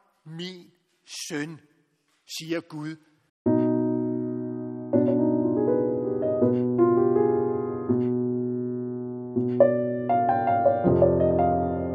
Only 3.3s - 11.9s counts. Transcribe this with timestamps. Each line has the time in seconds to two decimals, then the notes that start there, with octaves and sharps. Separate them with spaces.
3.46 B2 D#4
4.93 B2 D4
5.08 D4
5.18 D#4
5.43 F4
5.57 G#4
5.67 B4
6.05 G4
6.22 D#5
6.41 B2 B4
6.78 F4
6.97 G4
7.15 G#4
7.89 B2
9.36 B2
9.60 D5
10.09 F5
10.29 G5
10.47 F5
10.66 D5
10.84 F2 C3 F3
11.02 D5
11.20 D#5
11.31 D#5
11.39 F5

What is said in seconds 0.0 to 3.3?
min søn, siger Gud